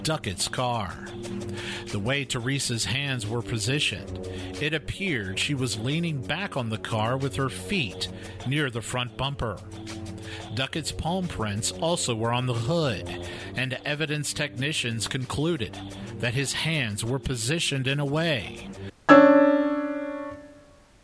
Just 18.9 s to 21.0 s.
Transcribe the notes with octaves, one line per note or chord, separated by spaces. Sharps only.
C#4 D4 E6 G#6